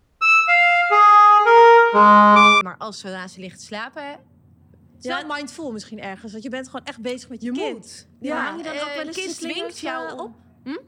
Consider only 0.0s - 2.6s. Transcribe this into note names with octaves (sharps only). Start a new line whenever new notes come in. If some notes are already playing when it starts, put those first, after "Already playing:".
E6
F5
G#4
A#4
G#3
D6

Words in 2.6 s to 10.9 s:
Maar als zodra ze liggen te slapen... Het is wel mindful misschien ergens. Want je bent gewoon echt bezig met je, Je kind. moet. Ja, Ja, hang je dan ook eh, wel eens kind de slingers dwingt jou op? Hm?